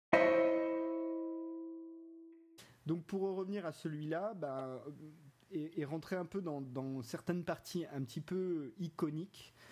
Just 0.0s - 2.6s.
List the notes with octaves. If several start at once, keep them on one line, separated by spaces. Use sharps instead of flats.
E4 C5 C#5 D#5 E5